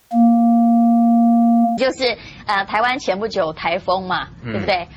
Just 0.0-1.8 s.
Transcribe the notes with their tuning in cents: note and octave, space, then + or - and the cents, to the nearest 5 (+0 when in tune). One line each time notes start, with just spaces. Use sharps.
A#3 +0